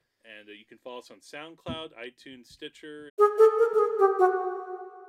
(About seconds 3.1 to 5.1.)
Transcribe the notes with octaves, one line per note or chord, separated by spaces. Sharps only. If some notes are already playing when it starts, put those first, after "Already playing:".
G#4
A4
A#4
A4
G#4
G4
F#4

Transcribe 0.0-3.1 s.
And uh, you can follow us on SoundCloud, iTunes, Stitcher.